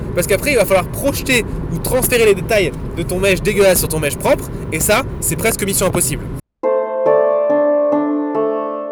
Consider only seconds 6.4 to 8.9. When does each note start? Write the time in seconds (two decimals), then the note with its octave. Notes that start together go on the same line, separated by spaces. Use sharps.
6.63 A3 C5
7.06 A3 D5
7.50 D4
7.92 D4
8.35 A3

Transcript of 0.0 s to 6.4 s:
Parce qu'après, il va falloir projeter ou transférer les détails de ton mèche dégueulasse sur ton mèche propre. Et ça, c'est presque mission impossible.